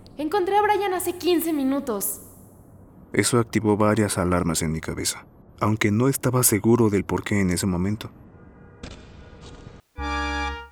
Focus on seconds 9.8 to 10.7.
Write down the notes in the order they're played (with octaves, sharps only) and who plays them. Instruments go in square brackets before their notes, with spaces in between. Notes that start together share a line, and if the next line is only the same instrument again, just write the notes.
[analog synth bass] C#2 [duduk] D4 [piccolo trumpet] A#4 [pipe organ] G#5 D6